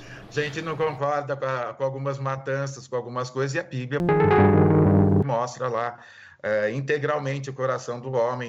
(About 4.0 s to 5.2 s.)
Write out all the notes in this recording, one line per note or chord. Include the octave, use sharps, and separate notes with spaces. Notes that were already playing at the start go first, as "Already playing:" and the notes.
Already playing: F3
D#3 G#4
G2 A4
F#4 G#4
G2
D#3
D#3
G2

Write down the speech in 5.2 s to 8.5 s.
mostra lá é, integralmente o coração do homem.